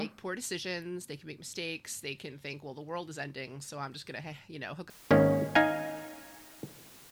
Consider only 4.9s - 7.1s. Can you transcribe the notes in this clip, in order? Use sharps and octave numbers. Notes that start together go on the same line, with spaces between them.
G#1 D#3 A#3 C#4
D#4 F5 G#5